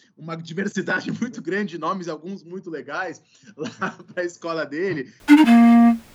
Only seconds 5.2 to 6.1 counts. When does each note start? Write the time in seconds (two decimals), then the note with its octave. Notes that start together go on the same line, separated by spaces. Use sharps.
5.28 D4
5.37 D#4
5.45 A#3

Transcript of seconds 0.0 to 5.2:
uma diversidade muito grande de nomes, alguns muito legais, lá para a escola dele.